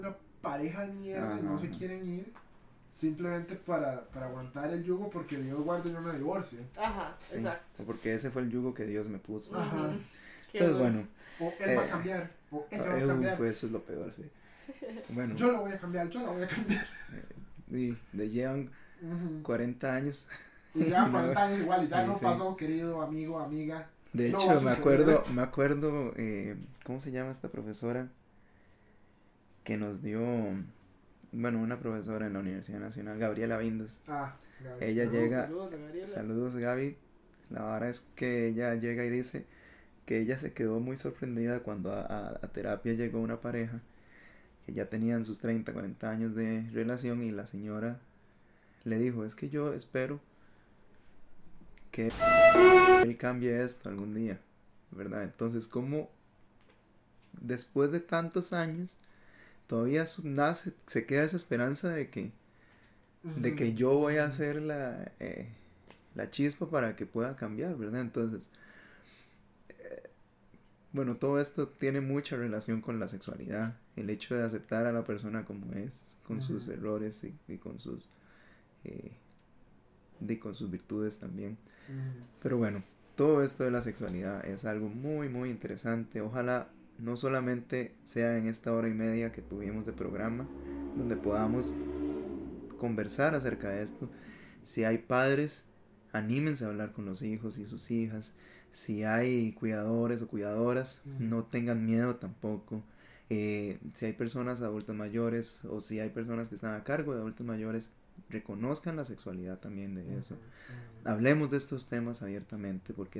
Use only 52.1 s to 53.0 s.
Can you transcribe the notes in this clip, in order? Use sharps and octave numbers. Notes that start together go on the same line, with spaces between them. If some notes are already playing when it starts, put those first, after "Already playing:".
E5
F#4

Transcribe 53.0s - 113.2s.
él cambie esto algún día, ¿verdad? Entonces, ¿cómo después de tantos años todavía nace, se queda esa esperanza de que, de que yo voy a hacer la, eh, la chispa para que pueda cambiar, ¿verdad? Entonces, eh, bueno, todo esto tiene mucha relación con la sexualidad, el hecho de aceptar a la persona como es, con sus errores y, y con sus eh, y con sus virtudes también. Pero bueno, todo esto de la sexualidad es algo muy, muy interesante. Ojalá no solamente sea en esta hora y media que tuvimos de programa, donde podamos conversar acerca de esto. Si hay padres, anímense a hablar con los hijos y sus hijas. Si hay cuidadores o cuidadoras, no tengan miedo tampoco. Eh, si hay personas adultas mayores o si hay personas que están a cargo de adultos mayores, reconozcan la sexualidad también de eso. Hablemos de estos temas abiertamente porque